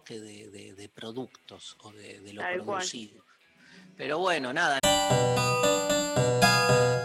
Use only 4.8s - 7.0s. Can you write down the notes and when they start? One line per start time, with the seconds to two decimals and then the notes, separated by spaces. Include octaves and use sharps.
4.83 D4 G5 B5
5.10 B2
5.37 B3
5.63 D4
5.90 D4
6.17 B2
6.42 B3 F5 G#5
6.69 B2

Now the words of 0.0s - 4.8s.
que de, de- de productos o de, de lo Tal cual. producido. Pero bueno, nada,